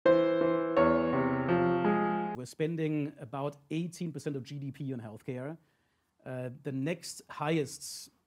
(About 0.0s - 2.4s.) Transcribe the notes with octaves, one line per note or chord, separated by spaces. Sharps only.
E3 C5
E3
E2 C#5
C3
F3
G#3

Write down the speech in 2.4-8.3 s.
We're spending about 18% of GDP on healthcare. Uh, the next highest